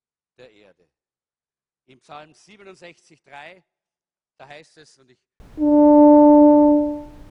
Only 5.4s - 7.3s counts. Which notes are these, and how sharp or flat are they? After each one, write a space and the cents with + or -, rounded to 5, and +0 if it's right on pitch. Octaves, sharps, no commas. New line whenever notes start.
D4 +10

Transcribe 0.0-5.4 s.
der Erde. Im Psalm 67,3, da heißt es, und ich